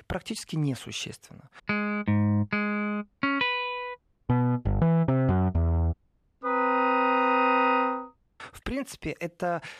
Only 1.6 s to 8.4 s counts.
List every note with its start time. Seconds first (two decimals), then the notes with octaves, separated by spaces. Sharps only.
1.69 G#3
2.08 G#2
2.53 G#3
3.23 C#4
3.41 B4
4.30 B2
4.65 G1
4.82 E3
5.08 C3
5.29 F#2
5.55 E2
6.44 C4 B4 A#5 D#6